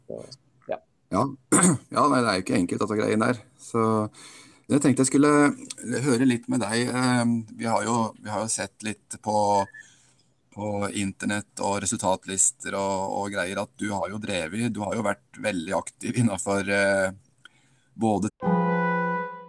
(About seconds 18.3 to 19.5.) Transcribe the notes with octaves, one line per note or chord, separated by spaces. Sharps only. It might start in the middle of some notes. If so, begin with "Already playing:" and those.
F3 G#4 B4 G5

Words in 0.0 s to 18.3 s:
Og, ja. ja. ja nei, det er jo ikke enkelt, dette greiene der. Så jeg tenkte jeg skulle høre litt med deg. Ehm, vi har jo, vi har jo sett litt på, på internett og resultatlister og, og, greier at du har jo drevet Du har jo vært veldig aktiv innenfor eh, både